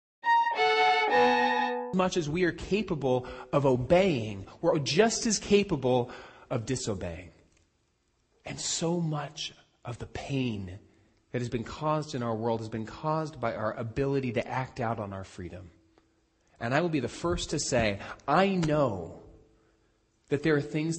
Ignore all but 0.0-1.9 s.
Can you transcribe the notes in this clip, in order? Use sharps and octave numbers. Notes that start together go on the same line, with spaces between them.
A#5
A4 F#5
B3 G#5 A5 A#6